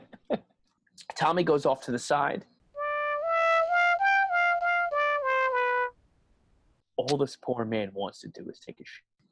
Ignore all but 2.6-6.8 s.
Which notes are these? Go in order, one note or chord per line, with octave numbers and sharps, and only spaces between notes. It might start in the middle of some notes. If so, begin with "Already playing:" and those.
D5
E5
F5
G5
F5
F5
D5
C5
B4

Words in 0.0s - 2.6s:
Tommy goes off to the side.